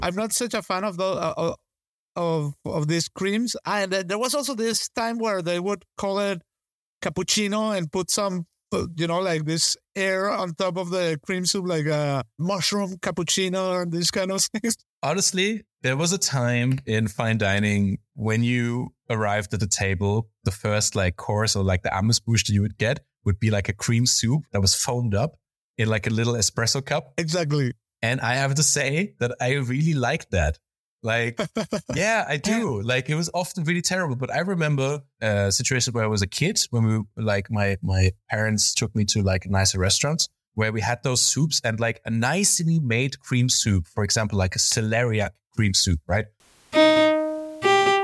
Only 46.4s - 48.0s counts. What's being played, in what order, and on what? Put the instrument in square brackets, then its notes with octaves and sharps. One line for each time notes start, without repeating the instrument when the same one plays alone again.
[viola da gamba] D#4
G4